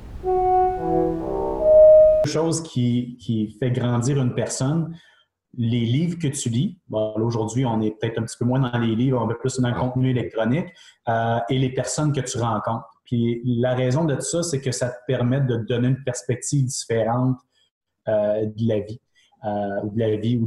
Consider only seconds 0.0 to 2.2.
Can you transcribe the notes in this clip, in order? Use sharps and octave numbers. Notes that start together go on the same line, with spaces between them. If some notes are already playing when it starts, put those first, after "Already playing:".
F#4
E3
C2
D#5